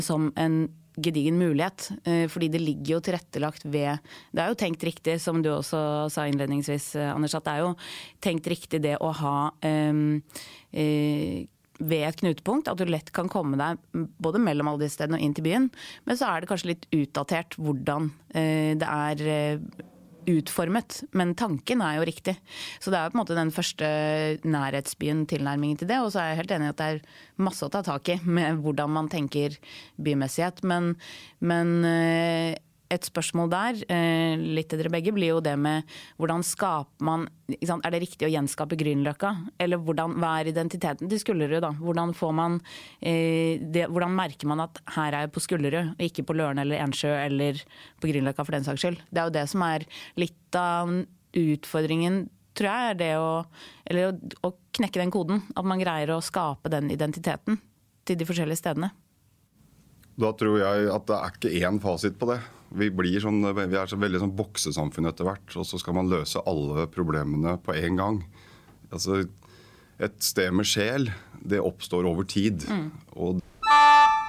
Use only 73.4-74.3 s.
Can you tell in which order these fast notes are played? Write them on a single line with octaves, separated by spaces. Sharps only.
E6 A5 D6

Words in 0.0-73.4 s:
som en gedigen mulighet. Eh, fordi det ligger jo tilrettelagt ved Det er jo tenkt riktig, som du også sa innledningsvis, eh, Anders, at det er jo tenkt riktig det å ha um, uh, ved et knutepunkt, at du lett kan komme deg både mellom alle disse stedene og inn til byen. Men så er det kanskje litt utdatert hvordan det er utformet, men tanken er jo riktig. Så det er jo på en måte den første nærhetsbyen tilnærmingen til det. Og så er jeg helt enig i at det er masse å ta tak i med hvordan man tenker bymessighet. Men, men eh, et spørsmål der, eh, litt til dere begge, blir jo det med hvordan skaper man Er det riktig å gjenskape Grünerløkka? Eller hvordan, hva er identiteten til Skullerud, da? Hvordan, får man, eh, det, hvordan merker man at her er jeg på Skullerud, og ikke på Løren eller Ensjø eller på Grünerløkka for den saks skyld? Det er jo det som er litt av utfordringen tror jeg er det å, eller å, å knekke den koden. At man greier å skape den identiteten til de forskjellige stedene. Da tror jeg at det er ikke én fasit på det. Vi, sånn, vi er så veldig sånn boksesamfunn etter hvert, og så skal man løse alle problemene på en gang. Altså, et sted med sjel, det oppstår over tid. Mm. Og